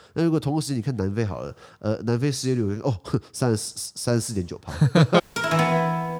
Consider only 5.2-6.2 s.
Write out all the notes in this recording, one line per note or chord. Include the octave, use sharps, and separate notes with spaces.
A#4
E4
E3
B3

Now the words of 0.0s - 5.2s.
那如果同时你看南非好了，呃，南非失业率哦三十三十四点九趴，